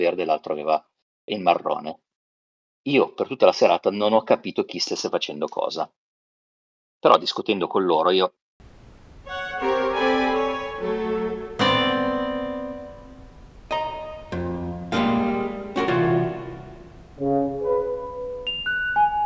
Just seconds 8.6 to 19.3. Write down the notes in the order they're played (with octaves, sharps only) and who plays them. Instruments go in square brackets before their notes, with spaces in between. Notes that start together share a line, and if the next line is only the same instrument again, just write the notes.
[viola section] C#5 F#5
C4 G4 A#4 C5 C#5
C4 A4 D5 G#5 B5
C#5
F#3 A3 A4
[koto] B3 C4 D5
[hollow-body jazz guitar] D#5 A#5
F2
G3 G#3 A#3 D#4 G#4 F5
C#4 F#4 G#4 A#4
C2 E3 F4 F#4 D5
[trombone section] C#3
B4
[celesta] F7
F#6
G#5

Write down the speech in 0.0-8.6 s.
verde e l'altro aveva il marrone. Io per tutta la serata non ho capito chi stesse facendo cosa. Però discutendo con loro io